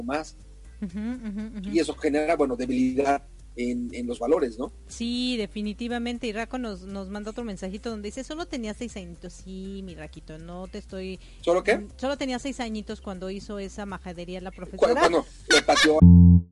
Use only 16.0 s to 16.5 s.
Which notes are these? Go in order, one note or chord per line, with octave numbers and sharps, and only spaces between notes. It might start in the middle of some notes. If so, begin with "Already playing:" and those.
F2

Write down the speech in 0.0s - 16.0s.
más. Y eso genera, bueno, debilidad en, en, los valores, ¿no? Sí, definitivamente. Y Raco nos, nos manda otro mensajito donde dice, solo tenía seis añitos. Sí, mi Raquito, no te estoy... ¿Solo qué? Solo tenía seis añitos cuando hizo esa majadería la profesora. Cuando le pateó